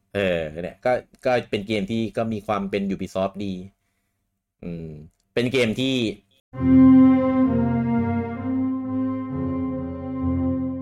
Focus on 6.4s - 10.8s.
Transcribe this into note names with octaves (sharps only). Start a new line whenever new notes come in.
F2 C3 C4
G#2
F2 C3 A#3
G2
G#2 C4
G#2 C4
F2 C#3 C4
F2 C#3 C4
F2 C3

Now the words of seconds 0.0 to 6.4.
เออเนี่ยก็ ก็เป็นเกมที่ก็มีความเป็น Ubisoft ดี อืมเป็นเกมที่